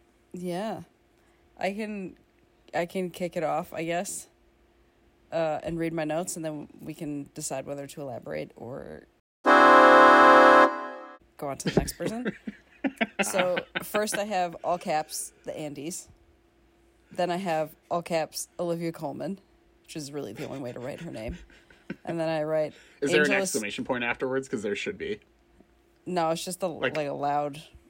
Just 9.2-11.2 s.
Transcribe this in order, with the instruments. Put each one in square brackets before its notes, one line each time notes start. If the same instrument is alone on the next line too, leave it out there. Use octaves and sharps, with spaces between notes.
[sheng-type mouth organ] C4 D4 E4 F#4 G#4 C5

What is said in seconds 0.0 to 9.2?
Yeah, I can, I can kick it off, I guess, uh, and read my notes, and then we can decide whether to elaborate or